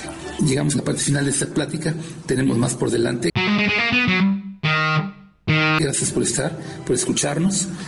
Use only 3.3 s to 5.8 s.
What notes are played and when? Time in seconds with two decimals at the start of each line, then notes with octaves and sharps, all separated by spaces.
3.36 F#3
3.47 G#3
3.58 G#3
3.68 G#3
3.78 A#3
3.93 B3
4.08 F#3
4.64 D#3
5.49 D#3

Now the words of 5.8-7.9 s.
Gracias por estar, por escucharnos.